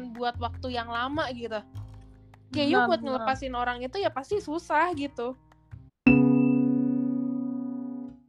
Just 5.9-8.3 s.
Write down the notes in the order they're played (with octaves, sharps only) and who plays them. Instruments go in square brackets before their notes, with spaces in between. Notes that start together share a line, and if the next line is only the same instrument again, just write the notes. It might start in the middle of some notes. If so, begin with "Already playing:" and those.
[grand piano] C#3 B3 E7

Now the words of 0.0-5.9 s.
buat waktu yang lama gitu kayak Benar, buat ngelepasin orang itu ya pasti susah gitu